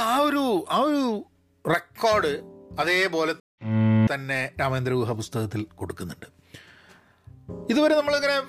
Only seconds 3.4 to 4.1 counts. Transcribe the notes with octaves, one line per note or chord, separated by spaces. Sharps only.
A2